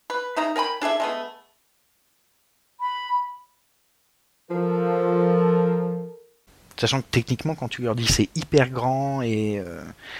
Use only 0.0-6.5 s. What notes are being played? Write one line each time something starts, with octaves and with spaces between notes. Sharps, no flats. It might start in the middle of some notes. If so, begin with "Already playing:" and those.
B4
C#3 D#4 E5 A#5
A#4 G5 G#5 B5
D4 G#4 A4 E5
G#3 A3 B3
B5
F3 A4 A#4